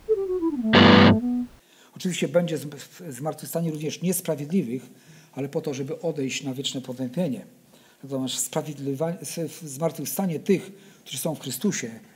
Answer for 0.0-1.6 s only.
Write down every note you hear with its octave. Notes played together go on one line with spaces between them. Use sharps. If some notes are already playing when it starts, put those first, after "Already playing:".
A4
G4
F#4
E4
D4
B3
A3
G2 E3 G3 B3
B3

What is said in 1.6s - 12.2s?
Oczywiście będzie zmartwychwstanie również niesprawiedliwych, ale po to, żeby odejść na wieczne potępienie. Natomiast zmartwychwstanie tych, którzy są w Chrystusie,